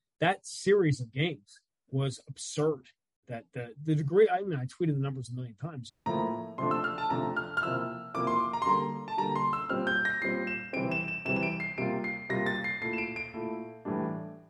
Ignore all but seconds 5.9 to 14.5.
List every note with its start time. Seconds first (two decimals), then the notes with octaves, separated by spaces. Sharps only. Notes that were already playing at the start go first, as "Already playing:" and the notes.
6.06 A2 F3 A#3 E4 A#5
6.58 C3 F3 A3 D4 C6
6.71 E6
6.84 F6
6.98 A5
7.10 C3 F3 A3 D4 A#5
7.36 F6
7.57 F6
7.62 C3 F3 A#3 E4 E6
8.14 C3 F3 A#3 E4 D6
8.27 C6
8.40 D6
8.53 A#5
8.62 C6
8.66 D3 G3 A#3 A#5
9.08 A5
9.18 D3 G3 A#3 A#5
9.35 C6
9.53 E6
9.69 A#2 G3 C4 F6
9.87 G6
10.05 A#6
10.22 A#2 G3 C4 C7
10.47 E7
10.73 C3 E3 G3 C4 D7
10.91 E7
11.08 E7
11.25 C3 E3 G3 C4 E7
11.36 E7
11.43 D7
11.60 C7
11.78 C3 G3 A#3 F4 D7
12.04 C7
12.30 C3 G3 A#3 F4 A#6
12.46 A6
12.64 C7
12.82 A#2 A3 E4 C7
12.93 E7
12.98 D7
13.16 D7
13.34 A#2 A3 E4
13.85 A2 E3 G3 D4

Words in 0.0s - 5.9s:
that series of games was absurd. That the the degree I mean I tweeted the numbers a million times.